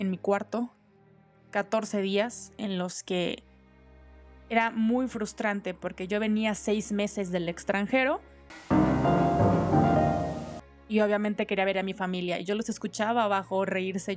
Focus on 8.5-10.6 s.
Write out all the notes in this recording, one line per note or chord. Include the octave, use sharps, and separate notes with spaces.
C2 C3 D#3
D2 C3 F3 F5
A1 G2 F3
D#2 D3 F3 G5
F5
D#5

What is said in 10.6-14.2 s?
y obviamente quería ver a mi familia. Yo los escuchaba abajo reírse,